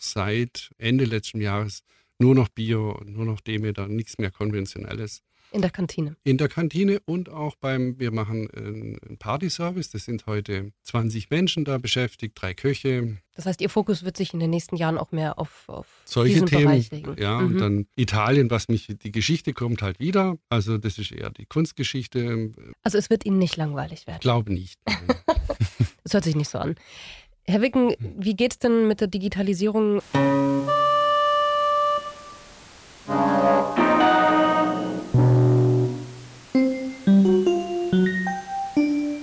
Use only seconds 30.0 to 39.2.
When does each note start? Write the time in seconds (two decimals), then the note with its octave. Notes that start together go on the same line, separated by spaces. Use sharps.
30.15 C#3
30.67 D5
33.08 G2 C#3 G#3
33.77 A#2 F3 C4 D#4
33.99 B1 F2 F#5
35.14 B2 D4
36.55 C4
37.07 G3
37.25 F#4
37.46 F4
37.93 F#3
38.06 A#6
38.27 G5
38.77 D4